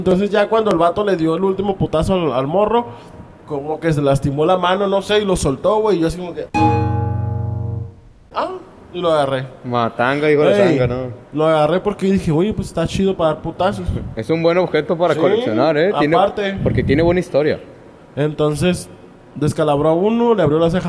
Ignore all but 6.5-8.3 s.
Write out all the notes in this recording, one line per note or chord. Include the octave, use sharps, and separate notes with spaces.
F#2 A#2 D#4 G#5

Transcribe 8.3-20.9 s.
ah, y lo agarré. Matanga, hijo de sanga, ¿no? Lo agarré porque dije, oye, pues está chido para dar putazos. Es un buen objeto para Sí, coleccionar, ¿eh? Tiene- aparte. porque tiene buena historia. Entonces, descalabró a uno, le abrió la ceja